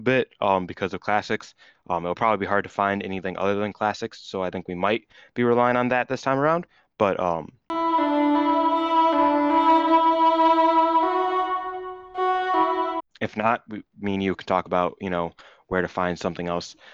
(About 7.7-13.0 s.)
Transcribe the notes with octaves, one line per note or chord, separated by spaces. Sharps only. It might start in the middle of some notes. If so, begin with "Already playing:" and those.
Already playing: E4
D4
E4
E4
D4
E4
E4
F#4
F#4
E4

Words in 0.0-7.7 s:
bit um, because of classics. Um, it'll probably be hard to find anything other than classics. So I think we might be relying on that this time around. But um,